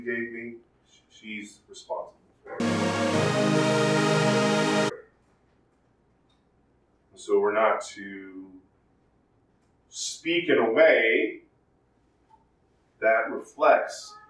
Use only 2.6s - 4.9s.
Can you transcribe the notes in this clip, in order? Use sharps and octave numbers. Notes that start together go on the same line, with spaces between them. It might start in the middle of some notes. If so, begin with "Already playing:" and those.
Already playing: G#2 F3 A#3 C#5
C3 D#3 G#3 D#5
A#4
G#4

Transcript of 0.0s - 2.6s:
gave me, she's responsible for